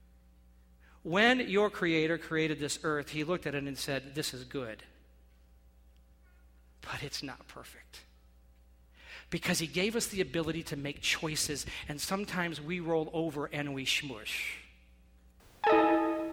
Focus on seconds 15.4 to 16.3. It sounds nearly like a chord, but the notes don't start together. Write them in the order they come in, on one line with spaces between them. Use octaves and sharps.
G#5 A4 D#5 E4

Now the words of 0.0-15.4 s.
When your Creator created this earth, He looked at it and said, This is good, but it's not perfect. Because he gave us the ability to make choices, and sometimes we roll over and we smush.